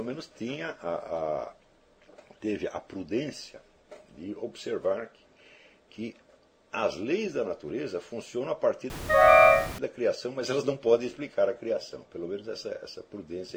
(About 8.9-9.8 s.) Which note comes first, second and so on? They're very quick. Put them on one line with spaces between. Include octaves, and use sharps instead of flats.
D#5 C#5 F#5 E5 D6